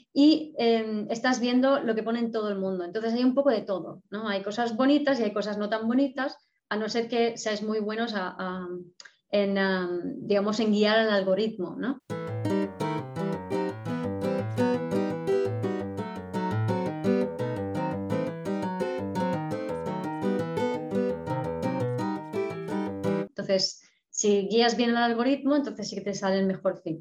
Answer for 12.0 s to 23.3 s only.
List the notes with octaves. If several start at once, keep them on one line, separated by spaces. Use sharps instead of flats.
E3 A3
A2
G3 D#4
F#2
D#3 A3 E4
C3
E3 G3
F#2
F#3 C4 D#4 G4
A2
E3 B3 E4
G2
E3 G3 C4
A2
F#3 B3 F#4
E3
G3 B3 D#4 G4
E3
B3 E4 G4
A2
G3 D#4 F#4
G2
F#3 A3
F#2
F#3 A3 D#4
A2
F#3 C4 F#4 A4
D#3
G3 B3
E2
B2 A3 D#4
G2
D#3 F#3 C4
G2
E3 A3 C4 D#4
E3
G3 D#4 G4
F#3
C4 F#4 A4
G2
F#3 C4
D#3
A3 C4 D#4
E2
D#3 F#3 A3
D#3
G3 B3 D#4 F#4
E3
B3 F#4 A4
D#3
G3 B3
E2
C3 D#3
E2
C3 F#3 C4 D#4
B2
G3 D#4 F#4
D#3
A3 E4 G4
E3
G3 D#4 F#4 A4
G2
E3 G3 B3 D#4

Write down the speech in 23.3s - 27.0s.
Entonces, si guías bien el algoritmo, entonces sí que te sale el mejor feed.